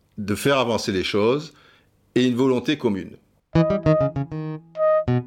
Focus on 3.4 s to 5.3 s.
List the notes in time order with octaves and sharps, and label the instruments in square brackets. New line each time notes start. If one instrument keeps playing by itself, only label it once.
[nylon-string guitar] E3 [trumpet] D#5
[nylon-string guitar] G3
[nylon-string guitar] D#3 [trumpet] D#5
[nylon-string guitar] C#3
C#3
D#3
[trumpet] D#5
[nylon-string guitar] B2